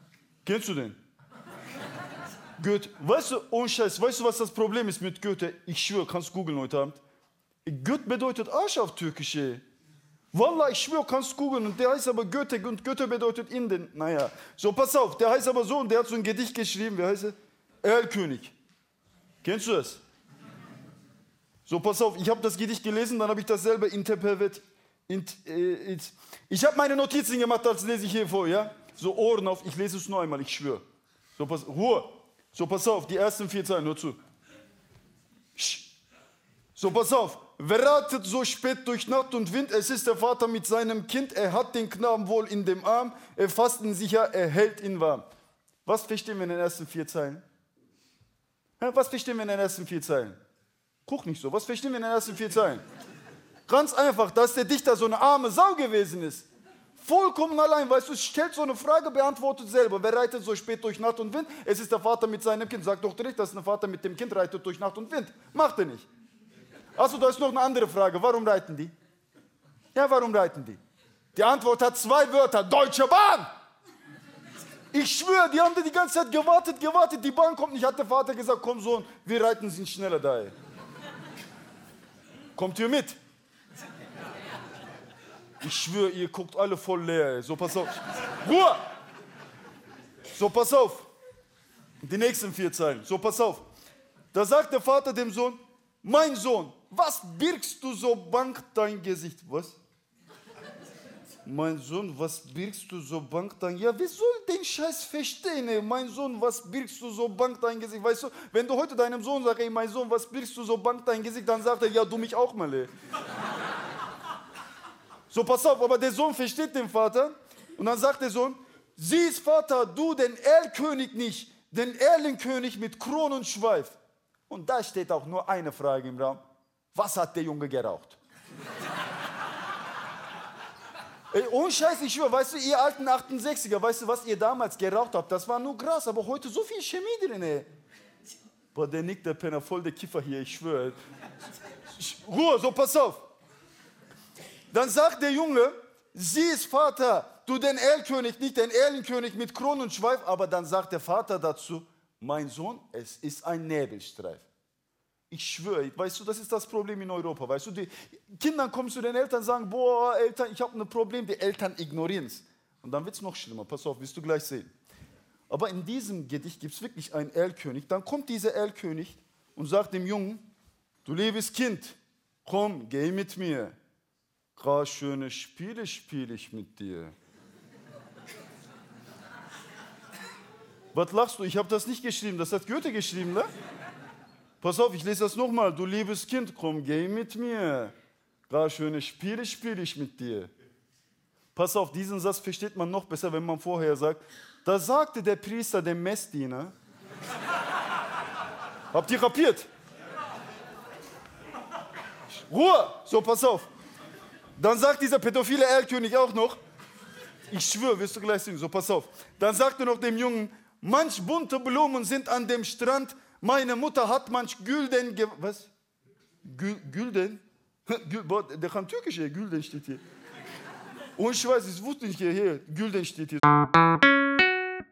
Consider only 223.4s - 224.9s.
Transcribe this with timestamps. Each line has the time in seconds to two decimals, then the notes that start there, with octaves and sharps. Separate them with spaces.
223.43 D3
223.74 E3
224.03 C#4
224.39 F#4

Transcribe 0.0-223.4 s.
Kennst du den? Goethe. Weißt du, ohne Scheiß, weißt du, was das Problem ist mit Goethe? Ich schwöre, kannst googeln heute Abend. Goethe bedeutet Arsch auf Türkisch. Wallah, ich schwöre, kannst googeln. Und der heißt aber Goethe und Goethe bedeutet in den. Naja, so pass auf, der heißt aber so und der hat so ein Gedicht geschrieben. Wie heißt er? Erlkönig. Kennst du das? So, pass auf, ich habe das Gedicht gelesen, dann habe ich das selber interpretiert. Int, äh, int. Ich habe meine Notizen gemacht, das lese ich hier vor, ja? So Ohren auf, ich lese es nur einmal, ich schwöre. So, pass, Ruhe. So, pass auf, die ersten vier Zeilen, nur zu. So, pass auf. Wer ratet so spät durch Nacht und Wind? Es ist der Vater mit seinem Kind. Er hat den Knaben wohl in dem Arm. Er fasst ihn sicher, er hält ihn warm. Was verstehen wir in den ersten vier Zeilen? Was verstehen wir in den ersten vier Zeilen? Guck nicht so. Was verstehen wir in den ersten vier Zeilen? Ganz einfach, dass der Dichter so eine arme Sau gewesen ist. Vollkommen allein, weißt du, stellt so eine Frage, beantwortet selber. Wer reitet so spät durch Nacht und Wind? Es ist der Vater mit seinem Kind. Sag doch direkt, dass ein Vater mit dem Kind reitet durch Nacht und Wind. Macht er nicht. Achso, da ist noch eine andere Frage. Warum reiten die? Ja, warum reiten die? Die Antwort hat zwei Wörter. Deutsche Bahn! Ich schwöre, die haben die ganze Zeit gewartet, gewartet. Die Bahn kommt nicht. Hat der Vater gesagt, komm Sohn, wir reiten sind schneller da. Kommt ihr mit? Ich schwöre, ihr guckt alle voll leer. Ey. So, pass auf. Ruhe! So, pass auf. Die nächsten vier Zeilen. So, pass auf. Da sagt der Vater dem Sohn, mein Sohn, was birgst du so bang dein Gesicht? Was? Mein Sohn, was birgst du so bang dein Ja, wer soll den Scheiß verstehen, ey? Mein Sohn, was birgst du so bang dein Gesicht? Weißt du, wenn du heute deinem Sohn sagst, ey, mein Sohn, was birgst du so bang dein Gesicht, dann sagt er, ja, du mich auch mal, ey. So, pass auf, aber der Sohn versteht den Vater und dann sagt der Sohn, siehst Vater, du den Erlkönig nicht, den Erlenkönig mit Kron und Schweif. Und da steht auch nur eine Frage im Raum. Was hat der Junge geraucht? Ey, ohne Scheiß, ich schwöre, weißt du, ihr alten 68er, weißt du, was ihr damals geraucht habt? Das war nur Gras, aber heute so viel Chemie drin, ey. Boah, der nickt, der Penner, voll der Kiffer hier, ich schwöre. Ruhe, so pass auf. Dann sagt der Junge, siehst Vater, du den Erlkönig, nicht den Erlenkönig mit Kron und Schweif, aber dann sagt der Vater dazu, mein Sohn, es ist ein Nebelstreif. Ich schwöre, weißt du, das ist das Problem in Europa. Weißt du, die Kinder kommen zu den Eltern und sagen, boah, Eltern, ich habe ein Problem. Die Eltern ignorieren es. Und dann wird es noch schlimmer. Pass auf, wirst du gleich sehen. Aber in diesem Gedicht gibt es wirklich einen Erlkönig. Dann kommt dieser Erlkönig und sagt dem Jungen, du liebes Kind, komm, geh mit mir. Gar schöne Spiele spiele ich mit dir. Was lachst du? Ich habe das nicht geschrieben, das hat Goethe geschrieben, ne? Pass auf, ich lese das nochmal. Du liebes Kind, komm, geh mit mir. Gar schöne Spiele spiele ich mit dir. Pass auf, diesen Satz versteht man noch besser, wenn man vorher sagt, da sagte der Priester dem Messdiener, habt ihr kapiert? Ruhe! So, pass auf. Dann sagt dieser pädophile Erlkönig auch noch, ich schwöre, wirst du gleich sehen, so pass auf. Dann sagt er noch dem Jungen, manch bunte Blumen sind an dem Strand, Meine Mutter hat manch Gülden. Ge was? Gül Gülden? Gül der kann türkisch hier. Gülden steht hier. Und ich weiß, ich wusste nicht hier, hier. Gülden steht hier.